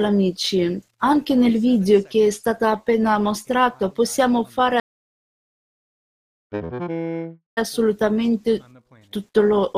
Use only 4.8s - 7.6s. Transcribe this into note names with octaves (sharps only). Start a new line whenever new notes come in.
G#2
E2
B2
F3
E3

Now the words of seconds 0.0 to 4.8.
amici, anche nel video che è stato appena mostrato possiamo fare